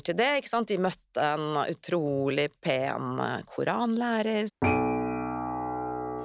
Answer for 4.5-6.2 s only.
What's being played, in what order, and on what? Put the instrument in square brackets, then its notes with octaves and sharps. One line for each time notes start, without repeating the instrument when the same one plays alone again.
[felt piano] B1 D7 D#7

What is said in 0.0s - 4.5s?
til det. ikke sant? De møtte en utrolig pen eh, koranlærer